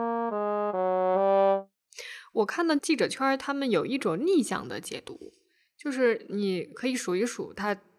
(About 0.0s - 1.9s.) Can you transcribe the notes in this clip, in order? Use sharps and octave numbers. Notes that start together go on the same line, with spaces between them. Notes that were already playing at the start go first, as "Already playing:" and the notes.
Already playing: A#3
G#3
F#3
G3